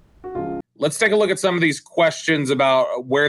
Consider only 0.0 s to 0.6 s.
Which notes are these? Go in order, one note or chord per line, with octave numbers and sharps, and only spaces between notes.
F#4
C#2 C#3 F3 F4